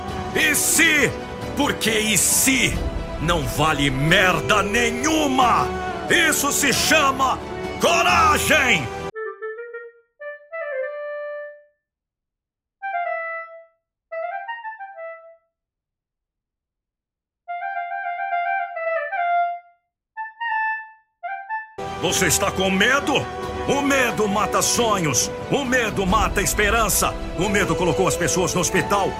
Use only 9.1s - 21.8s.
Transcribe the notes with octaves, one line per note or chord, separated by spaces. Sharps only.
A4
G4
A4
A#4
A#4
D5
E5
D5
C5
D5
G5
F5
E5
E5
F5
G5
A#5
A5
G5
E5
F5
G5
F5
G5
F5
G5
F5
G5
F5
E5
E5
D5
G5
F5
A5
A#5
A5
F5
G5
A5